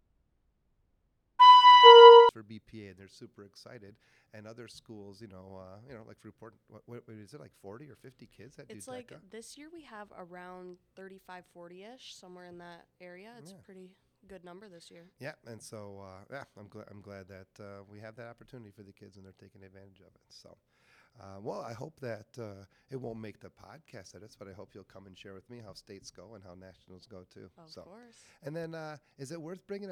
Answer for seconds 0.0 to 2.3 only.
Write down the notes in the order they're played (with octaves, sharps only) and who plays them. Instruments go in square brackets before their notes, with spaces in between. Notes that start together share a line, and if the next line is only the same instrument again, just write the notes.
[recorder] B5
[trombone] A#4